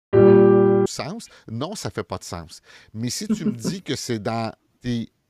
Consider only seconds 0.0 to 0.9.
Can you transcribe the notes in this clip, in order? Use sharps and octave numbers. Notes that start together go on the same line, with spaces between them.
A#2 G3 G4